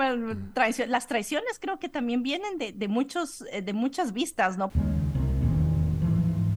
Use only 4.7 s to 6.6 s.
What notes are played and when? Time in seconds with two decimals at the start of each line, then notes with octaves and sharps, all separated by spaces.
4.75 D#2 C#3 G#3
5.15 C2 C3
5.41 E1 A1 D#2 A#2
6.02 G#2 E3 F3